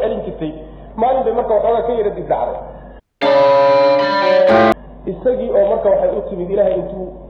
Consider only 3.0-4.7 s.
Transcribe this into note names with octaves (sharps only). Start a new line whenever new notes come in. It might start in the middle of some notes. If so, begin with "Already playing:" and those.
C#3 D4 F5 B5
D5 B5
F#3 D5 G5
A2 F4 G4 E5 G5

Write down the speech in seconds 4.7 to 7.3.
isagii oo marka waxay u timid ilaahay intuu